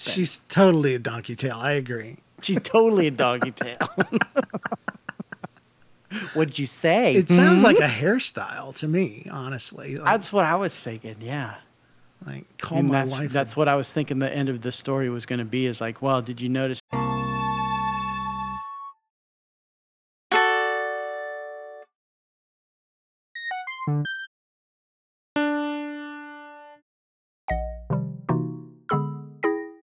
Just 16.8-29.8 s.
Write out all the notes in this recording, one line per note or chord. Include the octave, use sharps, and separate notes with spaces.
C2 C3 A#3 A5 C#6
F#4 A4 D5
A#6
F#5
C6
D3
G6
D4
A#1 D#5 F#5
C3 D#3 F3 G3
C3 E3 A#3 D#4 F4 F#4
D3 G#3 B3 G#4 B5 E6
E4 G#4 G5 A#6